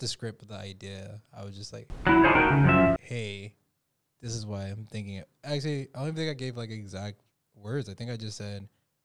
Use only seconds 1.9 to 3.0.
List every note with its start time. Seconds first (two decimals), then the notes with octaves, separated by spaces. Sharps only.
2.07 F#3 E4
2.24 D4 D#4 F4 G#4 C5 C#5
2.35 A3 D#4 F#4 A#4 G5
2.50 C#3
2.64 F#2 F3 E5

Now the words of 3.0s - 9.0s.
hey, this is why I'm thinking. It. Actually, I don't even think I gave like exact words. I think I just said,